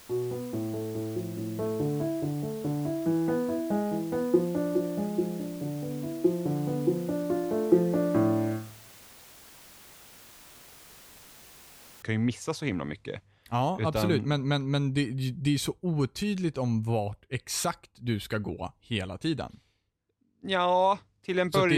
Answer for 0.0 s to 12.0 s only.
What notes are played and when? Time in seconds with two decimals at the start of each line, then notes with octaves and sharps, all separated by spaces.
0.09 B2
0.31 B3
0.53 A2
0.73 A3
0.95 A2
1.16 F3
1.37 A2
1.59 A3
1.80 D3
2.00 E4
2.22 D3
2.42 A3
2.64 D3
2.85 E4
3.06 E3
3.28 B3
3.49 E4
3.70 G#3
3.91 E3
4.12 B3
4.34 F3
4.55 D4
4.75 F3
4.97 G#3
5.18 F3
5.39 D4
5.61 D3
5.82 B3
6.03 E4
6.24 F3
6.45 D3
6.67 B3
6.87 F3
7.09 D4
7.30 F4
7.51 A3
7.72 F3
7.94 D4
8.14 A2